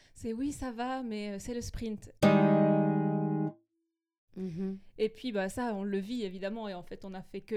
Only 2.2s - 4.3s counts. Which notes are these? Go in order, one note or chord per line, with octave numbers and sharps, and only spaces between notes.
D#3 G3 G#3 D#4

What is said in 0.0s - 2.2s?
c'est oui, ça va, mais euh, c'est le sprint.